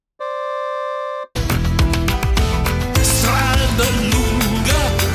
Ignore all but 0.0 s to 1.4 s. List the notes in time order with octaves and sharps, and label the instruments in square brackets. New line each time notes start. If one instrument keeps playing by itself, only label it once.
[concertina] C5 D5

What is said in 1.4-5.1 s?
Strada lunga,